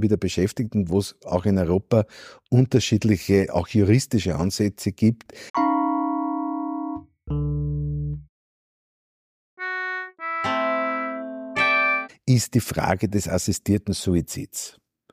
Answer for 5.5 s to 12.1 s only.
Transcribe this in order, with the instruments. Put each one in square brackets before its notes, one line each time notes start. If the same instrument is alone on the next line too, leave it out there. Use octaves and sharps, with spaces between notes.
[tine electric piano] C#4 D#4 F5 A#5 B5 C#6
C2 D3
[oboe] F#4
E4
[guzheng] A3 C4
[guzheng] A4 E5 G5 [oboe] D5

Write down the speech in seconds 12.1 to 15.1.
ist die Frage des assistierten Suizids.